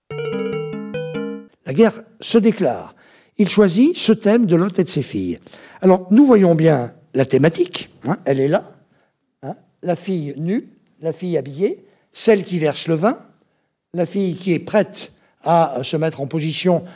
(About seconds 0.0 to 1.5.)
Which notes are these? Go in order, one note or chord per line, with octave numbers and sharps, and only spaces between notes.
D3 A4
A#4
A4
G3 C4 A#4
A4
A#4
D#3 A4
G#3 C#4
D#3 B4
G#3 C#4 A#4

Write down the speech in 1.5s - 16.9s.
la guerre se déclare. Il choisit ce thème de Lot et de ses filles. Alors, nous voyons bien la thématique, hein, elle est là. Hein, la fille nue, la fille habillée, celle qui verse le vin, la fille qui est prête à se mettre en position